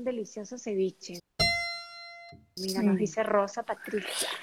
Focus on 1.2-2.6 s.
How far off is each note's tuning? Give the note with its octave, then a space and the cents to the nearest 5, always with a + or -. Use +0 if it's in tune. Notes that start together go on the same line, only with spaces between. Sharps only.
F5 -30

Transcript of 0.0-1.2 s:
delicioso ceviche.